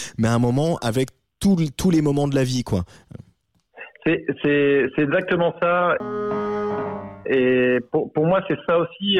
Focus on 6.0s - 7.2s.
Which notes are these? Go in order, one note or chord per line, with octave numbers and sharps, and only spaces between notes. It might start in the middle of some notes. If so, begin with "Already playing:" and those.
Already playing: B2 G#3
G#2
G2
G#2
G2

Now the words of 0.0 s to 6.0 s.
mais un moment avec tous tous les moments de la vie, quoi. C'est exactement ça.